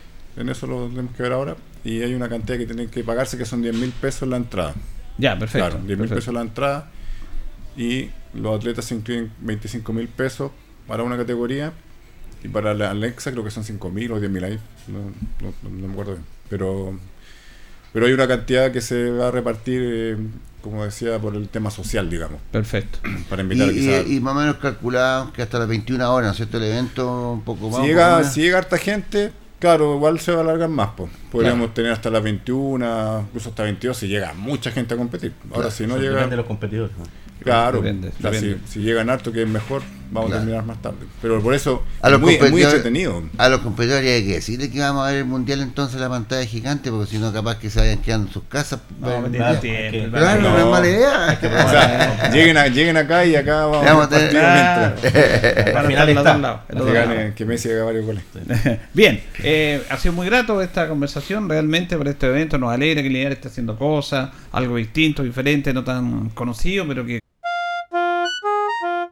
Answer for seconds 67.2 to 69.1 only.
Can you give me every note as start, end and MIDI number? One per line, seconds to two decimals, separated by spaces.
67.44 67.79 77
67.93 68.24 65
68.24 68.38 90
68.44 68.66 68
68.68 68.82 82
68.82 69.03 65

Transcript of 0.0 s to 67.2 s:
En eso lo tenemos que ver ahora. Y hay una cantidad que tienen que pagarse que son 10 mil pesos la entrada. Ya, perfecto, Claro, 10 mil pesos la entrada. Y los atletas se incluyen 25 mil pesos para una categoría. Y para la Alexa creo que son 5 mil o 10 mil ahí. No, no- no- no me acuerdo bien. Pero, pero hay una cantidad que se va a repartir, eh, como decía, por el tema social, digamos. Perfecto. Para invitar Y, quizás. y- y más o menos calculado que hasta las 21 horas, ¿no es cierto? El evento un poco más. Si llega, si llega harta gente, claro, igual se va a alargar más. Pues. Podríamos tener hasta las 21, incluso hasta 22 si llega mucha gente a competir. Ahora, Claro, si no llega. depende de los competidores, ¿no? Claro, Depende, o sea, depende. Si, si llegan harto, que es mejor, vamos Claro. a terminar más tarde. Pero por eso A es los, muy, es muy entretenido. a los competidores hay que decirle que vamos a ver el mundial entonces en la pantalla gigante, porque si no, capaz que se vayan quedando en sus casas. No, mundial. tiempo, Claro, no, es mala idea. O sea, lleguen, a- lleguen acá y acá vamos, Vamos a tener- mientras. Al final está. Que otro gane- lado. que Messi haga varios goles. Bien, eh, ha sido muy grato esta conversación realmente por este evento. Nos alegra que Linares esté haciendo cosas, algo distinto, diferente, no tan conocido, pero que